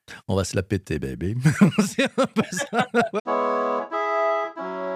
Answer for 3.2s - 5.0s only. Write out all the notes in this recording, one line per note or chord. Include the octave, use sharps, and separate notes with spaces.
G#3 B3 E4 C#5
E4 G#4 E5
F#3 C#4 E4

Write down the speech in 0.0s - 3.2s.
on va se la péter, baby. c'est un peu ça.